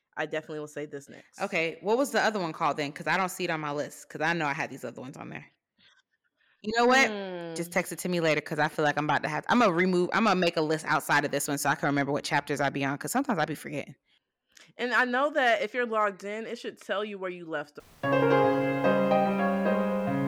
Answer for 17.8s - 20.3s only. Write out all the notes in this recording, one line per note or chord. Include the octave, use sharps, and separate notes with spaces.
C#3 C#5
C5
A#4
G#4 C5
C#3
G3 C5 D#5
D#5 G5
G3
C#5 F5
G#3 C5 D#5
C#3